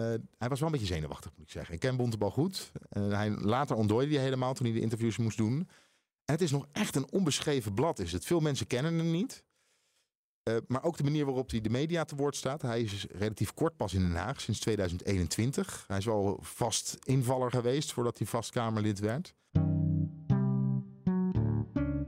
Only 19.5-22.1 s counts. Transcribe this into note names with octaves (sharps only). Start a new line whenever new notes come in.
F#2 D#3 C#4
C3 G3
F#3
D2 A2
C#2 C#4 D4